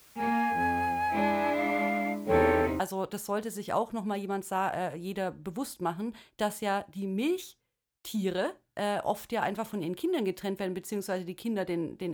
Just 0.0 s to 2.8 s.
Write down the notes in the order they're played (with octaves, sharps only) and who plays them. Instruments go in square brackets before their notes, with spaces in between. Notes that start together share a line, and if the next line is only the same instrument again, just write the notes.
[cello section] A#3 [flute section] G#5
[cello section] F2
G#3 D4 E4
[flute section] F5
[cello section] E2 C3 D#4 [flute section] A4 C#5 G5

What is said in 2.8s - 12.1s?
Also das sollte sich auch noch mal jemand äh, jeder bewusst machen, dass ja die Milchtiere äh, oft ja einfach von ihren Kindern getrennt werden, beziehungsweise die Kinder den, den